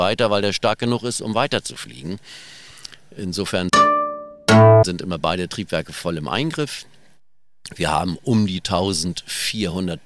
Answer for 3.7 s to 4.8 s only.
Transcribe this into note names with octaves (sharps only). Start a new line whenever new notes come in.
D5
A2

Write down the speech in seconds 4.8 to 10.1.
sind immer beide Triebwerke voll im Eingriff. Wir haben um die 1400